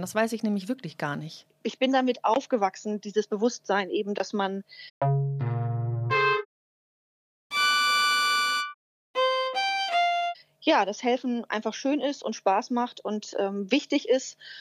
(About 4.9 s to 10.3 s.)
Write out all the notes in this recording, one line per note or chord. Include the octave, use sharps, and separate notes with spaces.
C#3
A#2
G#4 A4 C5
D6 F#6
C5
G5
F5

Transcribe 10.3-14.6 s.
ja, das Helfen einfach schön ist und Spaß macht und ähm, wichtig ist